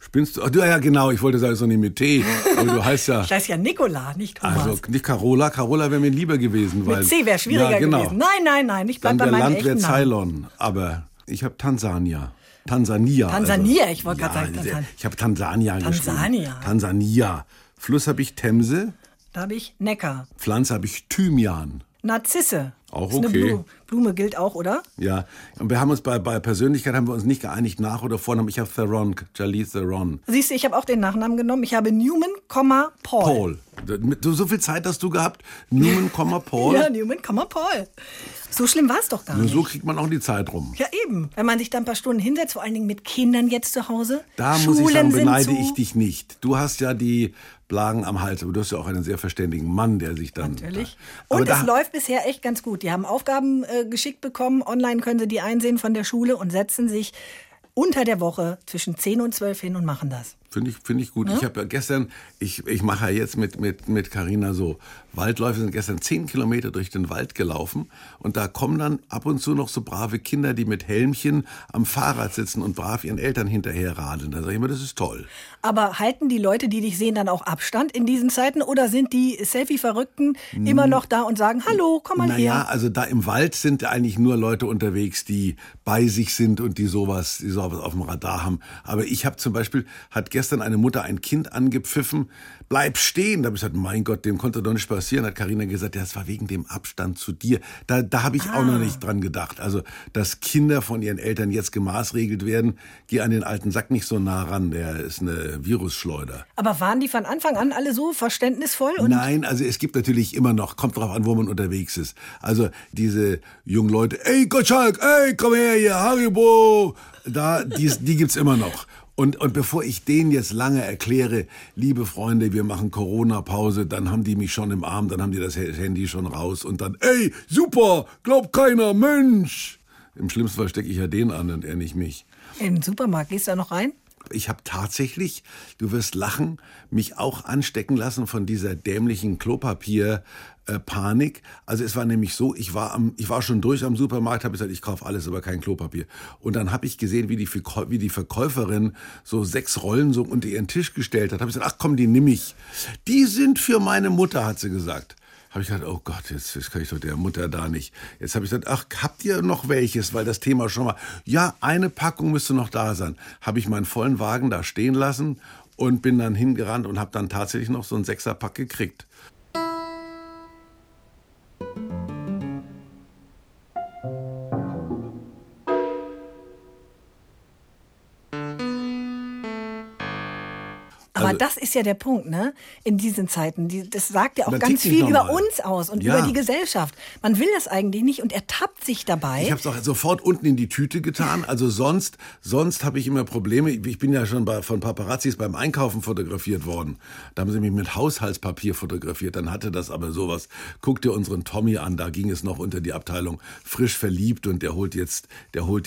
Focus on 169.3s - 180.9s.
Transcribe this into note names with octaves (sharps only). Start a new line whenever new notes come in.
E4
B4
A3
F2
D3
G3
C#3
F5
C3
F#1
E2
A#2
D4 F#4 A#4 B4 E5
D3
B3
A3
G1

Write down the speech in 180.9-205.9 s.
Aber also, das ist ja der Punkt, ne? In diesen Zeiten. Die, das sagt ja auch ganz viel über uns aus und ja. über die Gesellschaft. Man will das eigentlich nicht und ertappt sich dabei. Ich habe es auch sofort unten in die Tüte getan. Also sonst, sonst habe ich immer Probleme. Ich bin ja schon bei, von Paparazzis beim Einkaufen fotografiert worden. Da haben sie mich mit Haushaltspapier fotografiert. Dann hatte das aber sowas. Guck dir unseren Tommy an. Da ging es noch unter die Abteilung frisch verliebt und der holt jetzt, der holt